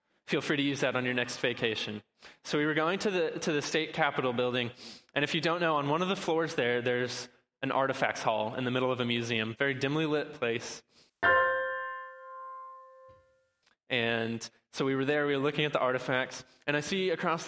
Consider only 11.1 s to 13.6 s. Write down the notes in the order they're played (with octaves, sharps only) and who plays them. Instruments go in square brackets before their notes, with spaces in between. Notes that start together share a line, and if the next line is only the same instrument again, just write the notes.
[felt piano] C5 C6 F6 G6 A6